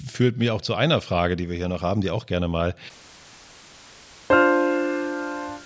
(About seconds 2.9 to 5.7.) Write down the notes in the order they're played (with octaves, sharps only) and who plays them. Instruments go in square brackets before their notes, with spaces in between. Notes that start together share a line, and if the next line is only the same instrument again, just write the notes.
[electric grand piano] D4 F4 [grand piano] C5 F6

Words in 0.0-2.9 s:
Führt mir auch zu einer Frage, die wir hier noch haben, die auch gerne mal